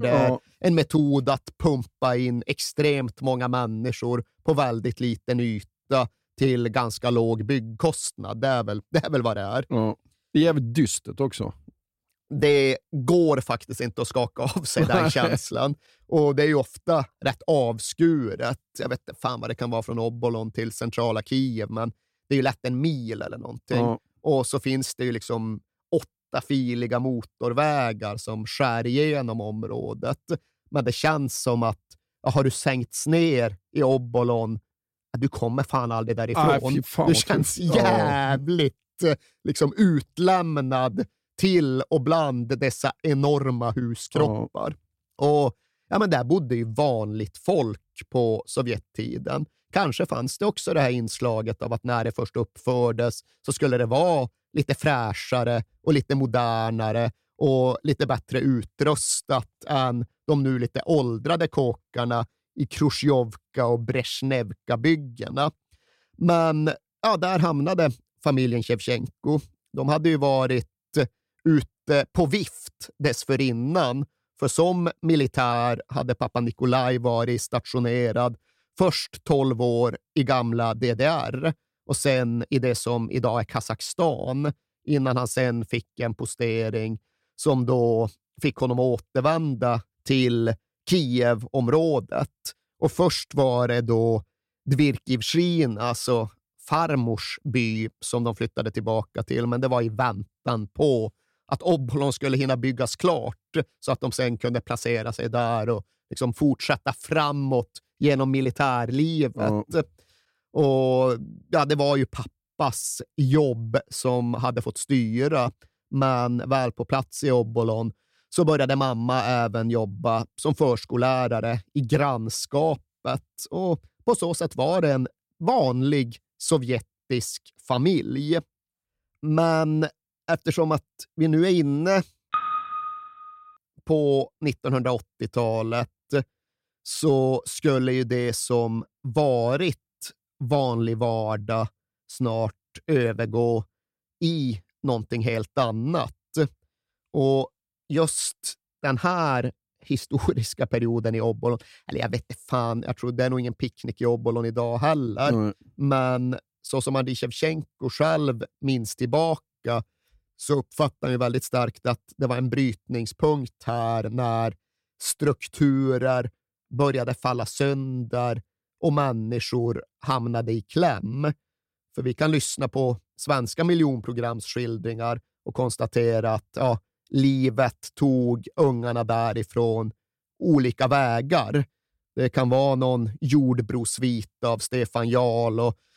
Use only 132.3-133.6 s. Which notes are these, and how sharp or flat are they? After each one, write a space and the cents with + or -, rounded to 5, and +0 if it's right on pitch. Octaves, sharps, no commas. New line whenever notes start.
D#6 -5